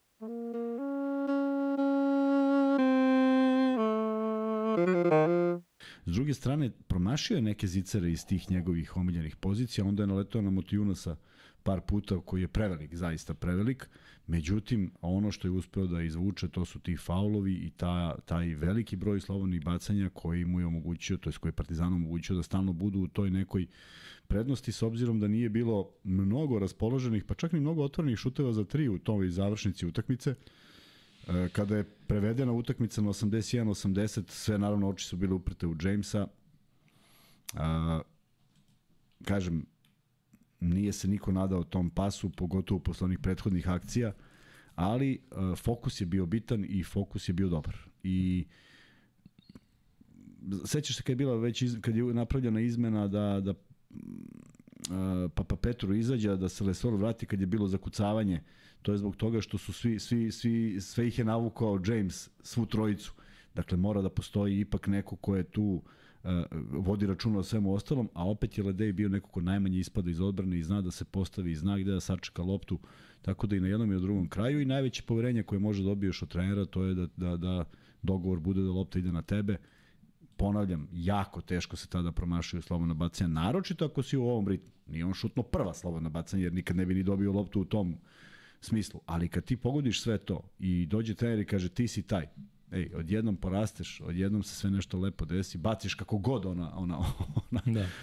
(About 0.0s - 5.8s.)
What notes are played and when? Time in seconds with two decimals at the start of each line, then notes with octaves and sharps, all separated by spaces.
0.21 A3
0.28 A#3
0.53 A#3
0.79 C#4
1.28 C#4
1.78 C#4
2.78 C4
3.77 A3
4.77 F3
4.86 F#3
4.94 F3
5.04 F3
5.11 D#3
5.27 F3